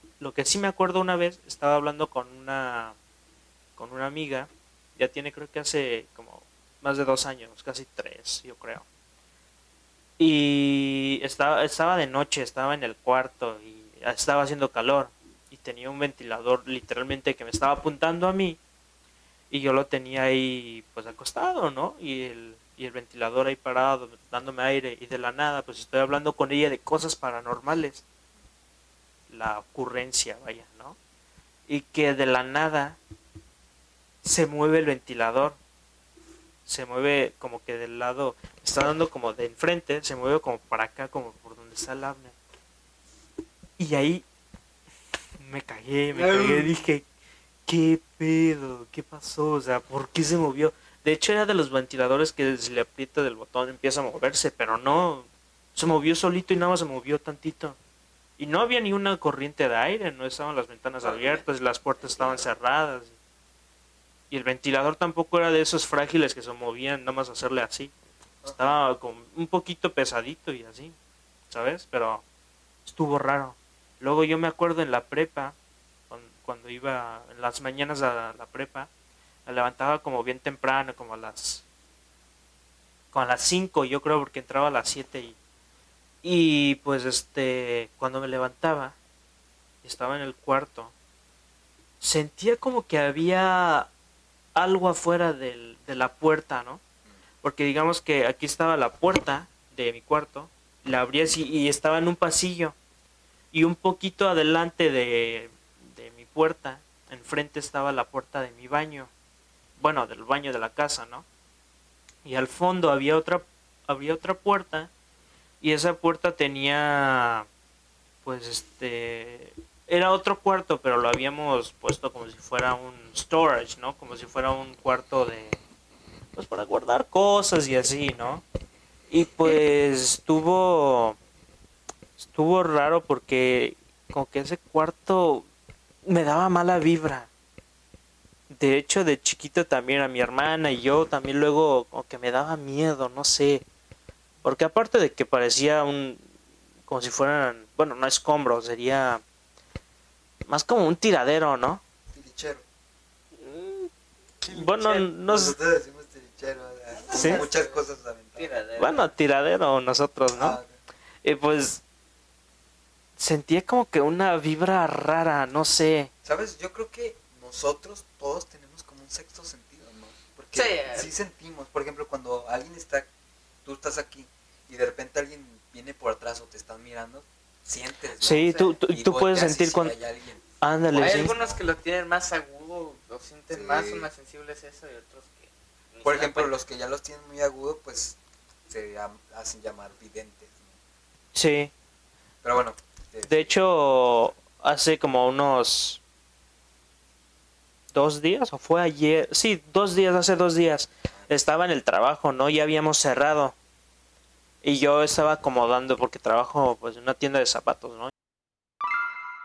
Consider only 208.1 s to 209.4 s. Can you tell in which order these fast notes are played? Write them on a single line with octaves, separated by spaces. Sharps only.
D6 B5 E6 C7 F6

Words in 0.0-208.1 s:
lo que sí me acuerdo una vez estaba hablando con una con una amiga, ya tiene creo que hace como más de dos años, casi tres, yo creo. Y estaba, estaba de noche, estaba en el cuarto y estaba haciendo calor y tenía un ventilador literalmente que me estaba apuntando a mí y yo lo tenía ahí pues acostado, ¿no? Y el, y el ventilador ahí parado, dándome aire y de la nada pues estoy hablando con ella de cosas paranormales. La ocurrencia, vaya, ¿no? Y que de la nada se mueve el ventilador. Se mueve como que del lado, está dando como de enfrente, se mueve como para acá, como por donde está el Abner. Y ahí me cagué, me cagué, dije, ¿qué pedo? ¿Qué pasó? O sea, ¿por qué se movió? De hecho era de los ventiladores que se le aprieta del botón empieza a moverse, pero no, se movió solito y nada más se movió tantito. Y no había ni una corriente de aire, no estaban las ventanas abiertas, las puertas estaban cerradas. Y el ventilador tampoco era de esos frágiles que se movían nada más hacerle así. Estaba como un poquito pesadito y así, ¿sabes? Pero estuvo raro. Luego yo me acuerdo en la prepa, cuan- cuando iba en las mañanas a la prepa, me levantaba como bien temprano, como a las con las 5 yo creo porque entraba a las 7 y, y pues este cuando me levantaba estaba en el cuarto sentía como que había algo afuera del- de la puerta, ¿no? Porque digamos que aquí estaba la puerta de mi cuarto, la abrí así y estaba en un pasillo y un poquito adelante de, de mi puerta, enfrente estaba la puerta de mi baño, bueno, del baño de la casa, ¿no? Y al fondo había otra, había otra puerta y esa puerta tenía, pues este, era otro cuarto, pero lo habíamos puesto como si fuera un storage, ¿no? Como si fuera un cuarto de, pues para guardar cosas y así, ¿no? Y pues estuvo, estuvo raro porque como que ese cuarto me daba mala vibra. De hecho, de chiquito también a mi hermana y yo también luego como que me daba miedo, no sé. Porque aparte de que parecía un, como si fueran, bueno, no escombros, sería más como un tiradero, ¿no? Tirichero. Bueno, no sé. Nosotros decimos tirichero. o sea, ¿Sí? Muchas cosas. Tiradero. Bueno, tiradero nosotros, ¿no? Ah, Y pues sentía como que una vibra rara, no sé. ¿Sabes? Yo creo que nosotros todos tenemos como un sexto sentido, ¿no? Porque Sí. sí sentimos, por ejemplo, cuando alguien está, tú estás aquí y de repente alguien viene por atrás o te están mirando, sientes. ¿no? Sí, tú, tú, puedes sentir cuando... hay alguien. Ándale, Hay sí. algunos que lo tienen más agudo, lo sienten Sí. más, son más sensibles a eso y otros que... Por ejemplo, los que ya los tienen muy agudo, pues se hacen llamar videntes. ¿no? Sí. Pero bueno. eh, De hecho, hace como unos dos días, o fue ayer, sí, dos días, hace dos días, estaba en el trabajo, ¿no? Ya habíamos cerrado. Y yo estaba acomodando, porque trabajo pues en una tienda de zapatos, ¿no?